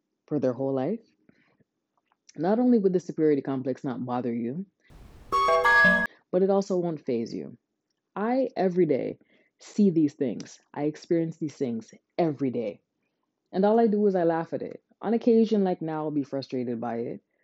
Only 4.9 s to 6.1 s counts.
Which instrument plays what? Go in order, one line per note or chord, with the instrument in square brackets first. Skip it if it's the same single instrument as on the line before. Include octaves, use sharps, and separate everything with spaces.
[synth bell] G4 [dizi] C#6
[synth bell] B4 E5
[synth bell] A#5 D6 C7 [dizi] G#6
[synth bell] F#3